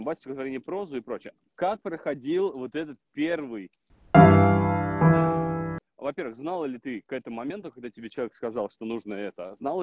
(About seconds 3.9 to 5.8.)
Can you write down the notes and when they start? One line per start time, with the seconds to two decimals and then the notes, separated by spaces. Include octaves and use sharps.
4.15 G2 E3 F5
5.01 E3